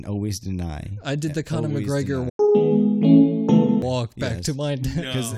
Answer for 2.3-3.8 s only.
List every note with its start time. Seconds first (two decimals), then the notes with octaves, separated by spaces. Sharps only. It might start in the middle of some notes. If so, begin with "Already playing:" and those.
2.39 G#4
2.55 D#3 G#3 B3
3.01 E3 A3 C#4
3.49 C#3 E3 G#3 A3 B3 A4